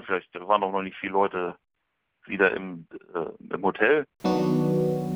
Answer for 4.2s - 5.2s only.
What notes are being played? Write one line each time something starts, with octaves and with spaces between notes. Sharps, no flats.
D#3 F#3 B3 D4 F#4